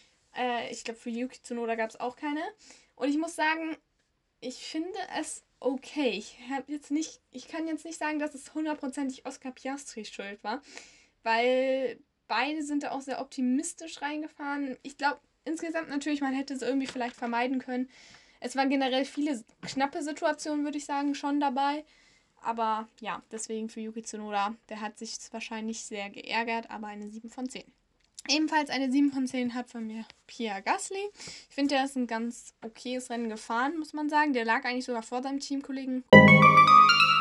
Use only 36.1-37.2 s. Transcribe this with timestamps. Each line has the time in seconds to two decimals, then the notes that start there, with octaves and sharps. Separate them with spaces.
36.13 G2 D#3 G#3 C4 B5
36.28 C#6
36.42 D6
36.57 D6
36.67 D#6
36.89 F6
37.00 E6